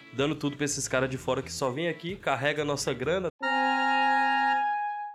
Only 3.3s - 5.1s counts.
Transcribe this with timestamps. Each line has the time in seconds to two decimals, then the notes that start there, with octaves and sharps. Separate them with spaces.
3.43 C4 G#5 A#5 F6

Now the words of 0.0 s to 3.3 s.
dando tudo pra esses caras de fora que só vem aqui, carrega a nossa grana,